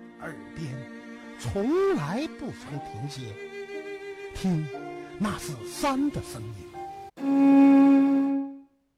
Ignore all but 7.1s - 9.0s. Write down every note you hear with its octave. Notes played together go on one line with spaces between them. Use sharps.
C#4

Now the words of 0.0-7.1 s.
耳边从来不曾停歇，听，那是山的声音，